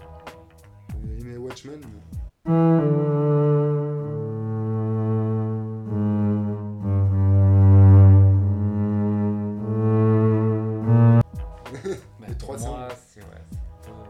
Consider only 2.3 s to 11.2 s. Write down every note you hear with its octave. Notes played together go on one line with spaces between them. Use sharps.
E3
D3
A2
G#2
G2
G2
G#2
A2
A#2